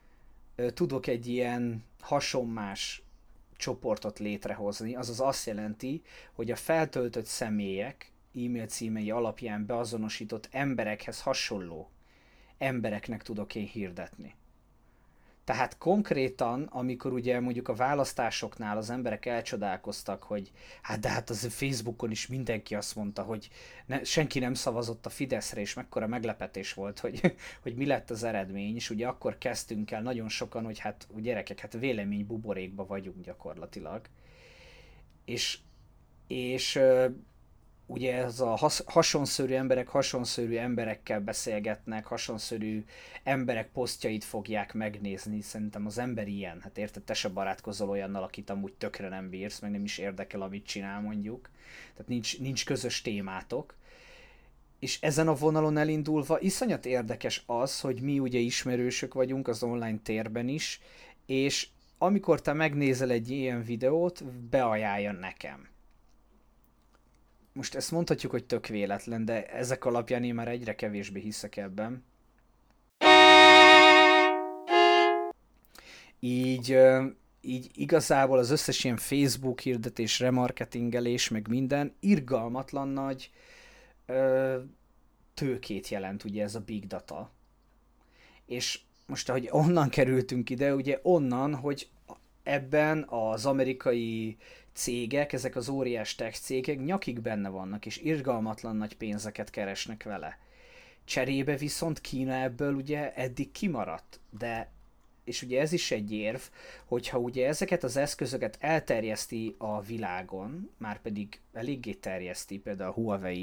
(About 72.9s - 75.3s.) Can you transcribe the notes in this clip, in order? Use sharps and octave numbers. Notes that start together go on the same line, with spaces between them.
D#4 F#4
F4 G#4